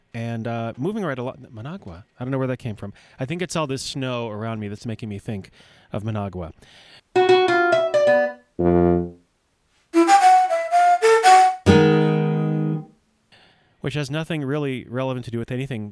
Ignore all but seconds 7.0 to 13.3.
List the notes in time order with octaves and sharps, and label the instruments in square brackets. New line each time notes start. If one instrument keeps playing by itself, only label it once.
[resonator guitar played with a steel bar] F#4
F#4
F4
E5
D5
B3
[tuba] F2
[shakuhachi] E4
G5
F#5
E5
F5
A4
F#5
[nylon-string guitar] D#3 G#3 B3 D#4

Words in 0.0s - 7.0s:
And uh, moving right along, Managua. I don't know where that came from. I think it's all this snow around me that's making me think of Managua,